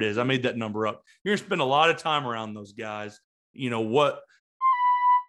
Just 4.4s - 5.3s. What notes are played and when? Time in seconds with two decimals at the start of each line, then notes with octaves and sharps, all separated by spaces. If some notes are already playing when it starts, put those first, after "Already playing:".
4.60 C6
4.73 B5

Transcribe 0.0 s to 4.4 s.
it is. I made that number up. You're going to spend a lot of time around those guys. You know, what,